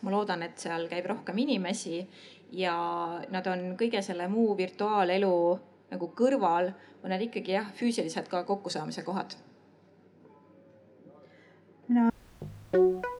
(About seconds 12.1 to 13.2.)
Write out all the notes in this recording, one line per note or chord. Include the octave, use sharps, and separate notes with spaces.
G#1
F#3 F#4
B4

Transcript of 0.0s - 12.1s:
ma loodan, et seal käib rohkem inimesi ja nad on kõige selle muu virtuaalelu nagu kõrval. On need ikkagi jah, füüsiliselt ka kokkusaamise kohad. Mina